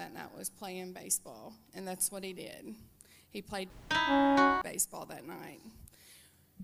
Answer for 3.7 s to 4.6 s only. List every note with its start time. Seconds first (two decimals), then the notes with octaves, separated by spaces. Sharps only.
3.91 D#4 E4
4.07 C#4
4.37 F#4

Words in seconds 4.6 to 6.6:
baseball that night.